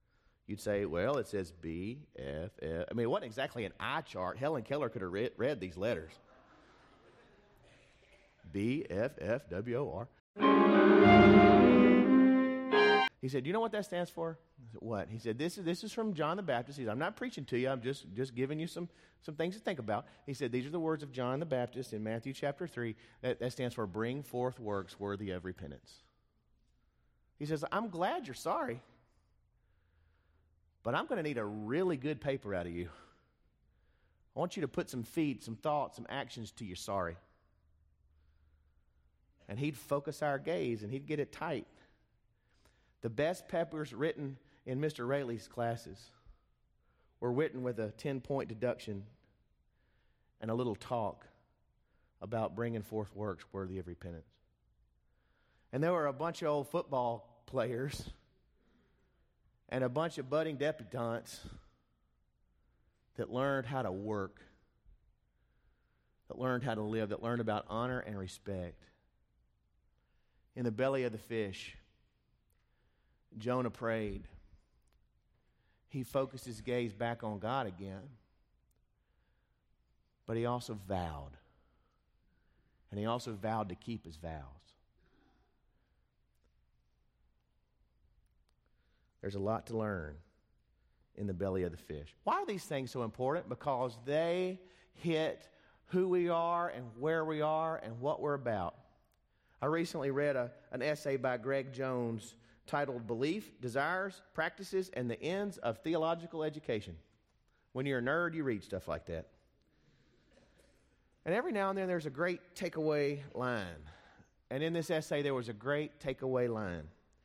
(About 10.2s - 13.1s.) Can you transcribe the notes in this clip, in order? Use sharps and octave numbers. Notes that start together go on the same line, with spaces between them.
C#2 A2 G3 G#3 C#4 F4 C6
D#4 F#4
D2 G#2 F5
B3
C4
C2 G#4 G5 A#5 C6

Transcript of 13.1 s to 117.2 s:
He said, Do you know what that stands for? Said, what? He said, this is, this is from John the Baptist. He said, I'm not preaching to you. I'm just, just giving you some, some things to think about. He said, These are the words of John the Baptist in Matthew chapter 3. That, that stands for bring forth works worthy of repentance. He says, I'm glad you're sorry, but I'm going to need a really good paper out of you. I want you to put some feet, some thoughts, some actions to your sorry. And he'd focus our gaze and he'd get it tight. The best papers written in Mr. Rayleigh's classes were written with a 10 point deduction and a little talk about bringing forth works worthy of repentance. And there were a bunch of old football players and a bunch of budding debutantes that learned how to work, that learned how to live, that learned about honor and respect. In the belly of the fish, Jonah prayed. He focused his gaze back on God again. But he also vowed. And he also vowed to keep his vows. There's a lot to learn in the belly of the fish. Why are these things so important? Because they hit who we are and where we are and what we're about. I recently read a, an essay by Greg Jones titled Belief, Desires, Practices, and the Ends of Theological Education. When you're a nerd, you read stuff like that. And every now and then there's a great takeaway line. And in this essay, there was a great takeaway line.